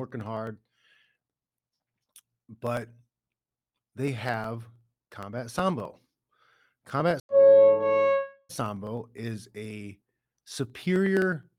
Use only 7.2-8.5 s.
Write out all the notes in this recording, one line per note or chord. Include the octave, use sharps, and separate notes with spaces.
G#2 E3 A3 C#5
C#5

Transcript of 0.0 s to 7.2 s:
working hard, but they have combat sambo. Combat